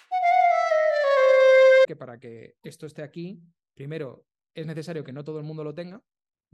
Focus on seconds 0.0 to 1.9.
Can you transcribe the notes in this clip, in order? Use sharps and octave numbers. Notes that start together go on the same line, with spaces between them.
F#5
F5
F#5
F5
E5
D#5
D5
C#5
C5